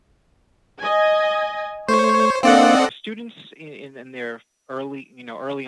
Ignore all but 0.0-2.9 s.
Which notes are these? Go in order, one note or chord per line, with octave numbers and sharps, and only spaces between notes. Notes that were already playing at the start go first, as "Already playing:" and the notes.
D#5 G#5
A3 C5 C#5 C#6
A#3 C4 D4 A4 D5 D#5 F5 F#5